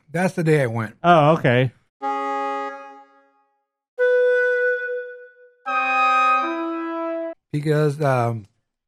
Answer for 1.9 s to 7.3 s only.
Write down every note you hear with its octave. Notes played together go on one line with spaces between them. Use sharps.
C#4 G#4
B4
C4 C#5 G5 D#6
E4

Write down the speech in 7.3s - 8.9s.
because um